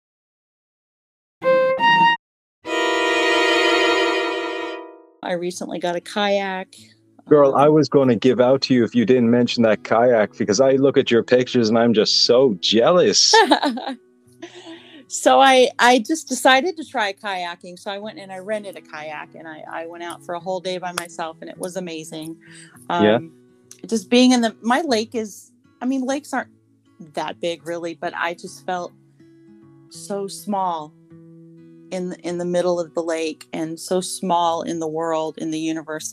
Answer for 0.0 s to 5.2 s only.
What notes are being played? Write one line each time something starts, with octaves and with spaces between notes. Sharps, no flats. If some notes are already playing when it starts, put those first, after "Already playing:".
C5
A#5
E4 F4 G4 A#4 B4 D#5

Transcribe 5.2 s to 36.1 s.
i recently got a kayak girl i Um, was going to give out to you if you didn't mention that kayak because i look at your pictures and i'm just so jealous so I I just decided to try kayaking. So I went and I rented a kayak and I, I went out for a whole day by myself and it was amazing. Um, Yeah. Just being in the my lake is I mean lakes aren't that big really, but I just felt so small in in the middle of the lake and so small in the world in the universe